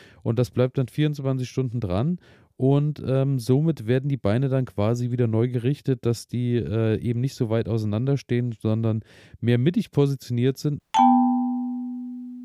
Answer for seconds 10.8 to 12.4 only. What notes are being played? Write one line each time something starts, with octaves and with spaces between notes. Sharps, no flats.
B3 G5 A5